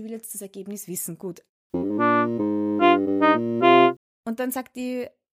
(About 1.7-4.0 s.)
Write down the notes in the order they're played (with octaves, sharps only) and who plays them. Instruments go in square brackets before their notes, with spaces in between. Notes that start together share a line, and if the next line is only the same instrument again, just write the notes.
[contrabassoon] F2
G2
G#2
[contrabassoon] A#2 [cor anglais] D4
[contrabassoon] G#2
[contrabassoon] G2 [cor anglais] F4
[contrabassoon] G2
[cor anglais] D#4
[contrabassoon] A#2
[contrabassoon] C3 [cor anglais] F4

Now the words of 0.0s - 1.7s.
will jetzt das Ergebnis wissen, gut.